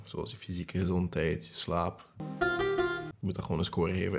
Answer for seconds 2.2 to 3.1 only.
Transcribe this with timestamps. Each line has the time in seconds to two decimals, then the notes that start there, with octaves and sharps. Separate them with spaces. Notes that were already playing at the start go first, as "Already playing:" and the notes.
Already playing: D#3 G3 C4
2.41 F4
2.59 G4
2.77 D#3 F4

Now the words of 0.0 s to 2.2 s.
Zoals je fysieke gezondheid, je slaap.